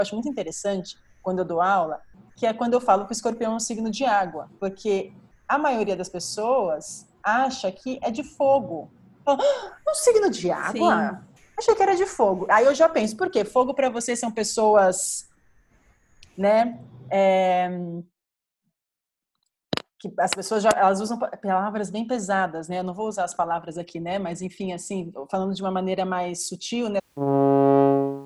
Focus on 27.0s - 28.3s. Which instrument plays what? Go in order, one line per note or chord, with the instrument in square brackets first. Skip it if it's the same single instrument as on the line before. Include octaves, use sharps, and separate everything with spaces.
[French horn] C#3